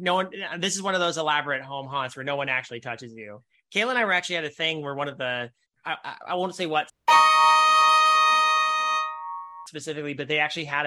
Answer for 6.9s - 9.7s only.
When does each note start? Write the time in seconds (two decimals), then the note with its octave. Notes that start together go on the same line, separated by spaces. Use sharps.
7.08 D#5 A#5 C#6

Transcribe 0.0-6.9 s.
no one. Uh, this is one of those elaborate home haunts where no one actually touches you. Kayla and I were actually at a thing where one of the. I, I, I won't say what